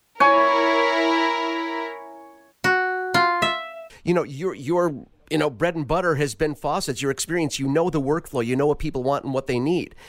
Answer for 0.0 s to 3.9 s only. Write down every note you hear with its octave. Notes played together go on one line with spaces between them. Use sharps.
E4 A#4 C#5 G#5
F#4
F4
E5